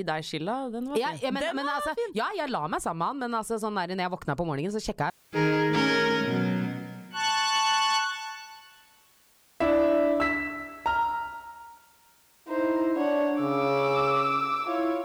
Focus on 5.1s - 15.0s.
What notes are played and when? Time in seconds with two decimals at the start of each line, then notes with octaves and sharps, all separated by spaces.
5.34 D#3 G#4 A#4
5.70 A3 C#4 A#4
6.24 B2 F#3
7.13 A5 C#6 F#6
9.60 D4 E4 E5
10.20 E6 B6
10.86 A#5 F6
12.48 D#4 E4 C5
12.96 D4 C#5 F#5
13.40 C#3 D6 E6
14.68 E4 F4 C#5